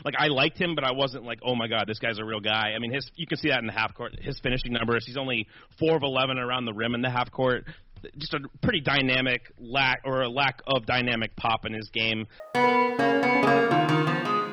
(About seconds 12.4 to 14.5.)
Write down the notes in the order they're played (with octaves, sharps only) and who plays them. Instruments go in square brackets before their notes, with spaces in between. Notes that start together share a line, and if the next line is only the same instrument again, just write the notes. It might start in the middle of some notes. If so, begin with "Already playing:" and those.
Already playing: [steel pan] D#5
[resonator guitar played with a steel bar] B3
[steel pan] A#4
[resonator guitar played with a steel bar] A#3 [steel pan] C#4
[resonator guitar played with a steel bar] B3
[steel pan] C#4
[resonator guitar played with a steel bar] G#3
A#3
[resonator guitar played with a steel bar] D#3 [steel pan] F4
[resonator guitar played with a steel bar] D#3
[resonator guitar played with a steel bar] F3 [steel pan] B3
[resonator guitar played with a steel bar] G#3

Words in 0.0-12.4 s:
Like I liked him, but I wasn't like, oh my god, this guy's a real guy. I mean, his you can see that in the half court. His finishing numbers, he's only four of eleven around the rim in the half court. Just a pretty dynamic lack or a lack of dynamic pop in his game.